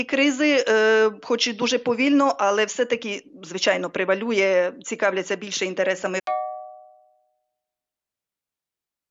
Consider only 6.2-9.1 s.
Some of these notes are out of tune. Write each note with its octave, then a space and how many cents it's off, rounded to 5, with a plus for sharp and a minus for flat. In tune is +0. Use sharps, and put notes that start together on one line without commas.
D#5 -15 F#5 +0 D6 -35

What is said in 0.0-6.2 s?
кризи, е, хоч і дуже повільно, але все-таки, звичайно, превалює, цікавляться більше інтересами